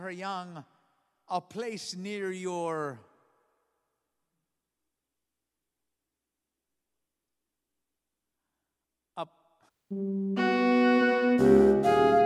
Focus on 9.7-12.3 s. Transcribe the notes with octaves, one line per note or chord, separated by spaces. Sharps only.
G3
B3 F#4
B3
C#2 G4
D#1 G#4 F5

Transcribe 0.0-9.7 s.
her young, a place near your